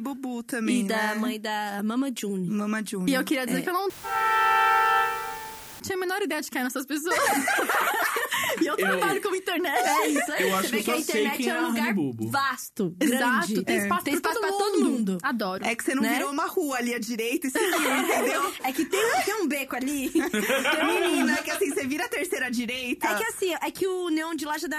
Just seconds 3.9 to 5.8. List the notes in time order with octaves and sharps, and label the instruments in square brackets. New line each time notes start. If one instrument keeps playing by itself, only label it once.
[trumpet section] G4 A4 A#4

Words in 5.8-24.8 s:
tinha a menor ideia de cair nessas pessoas. e eu trabalho com internet. É isso aí. Eu Você acho vê que que eu a internet quem é é um lugar Honey Bubu. vasto, Exato, grande. tem espaço, Tem espaço todo pra todo mundo. Adoro. É que você não Né? virou uma rua ali à direita e seguiu, entendeu? É que tem, tem um beco ali. Menina, é que assim, você vira a terceira direita. É que assim, é que o neon de lá já deu